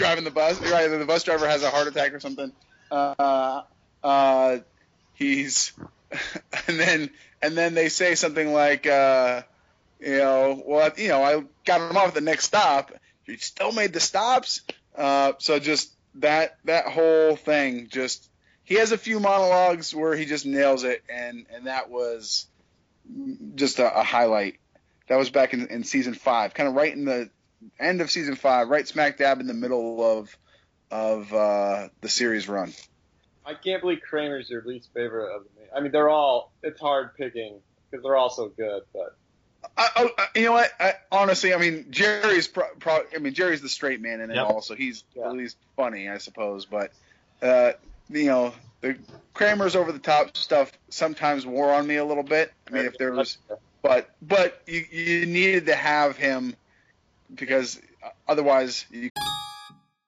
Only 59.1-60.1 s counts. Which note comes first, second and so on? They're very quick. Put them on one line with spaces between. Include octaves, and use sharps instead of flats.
G#5 D6 D#6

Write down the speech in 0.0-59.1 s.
driving the bus. Right, the bus driver has a heart attack or something. Uh, uh, he's, and then and then they say something like, uh, you know, well, you know, I got him off at the next stop. He still made the stops. Uh, so just that that whole thing, just he has a few monologues where he just nails it, and and that was just a, a highlight. That was back in, in season five, kind of right in the end of season five, right smack dab in the middle of of uh, the series run. I can't believe Kramer's your least favorite of the. I mean, they're all. It's hard picking because they're all so good, but I, I, you know what? I, honestly, I mean, Jerry's pro, pro, I mean, Jerry's the straight man in it Yep. also. He's Yeah. at least funny, I suppose. But uh, you know, the Kramer's over the top stuff sometimes wore on me a little bit. I mean, if there was, but but you you needed to have him because otherwise you